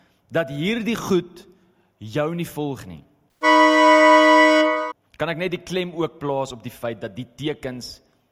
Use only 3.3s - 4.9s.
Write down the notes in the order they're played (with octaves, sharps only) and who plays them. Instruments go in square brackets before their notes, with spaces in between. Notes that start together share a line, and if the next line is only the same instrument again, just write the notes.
[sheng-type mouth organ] D#4 B4 B5 C#6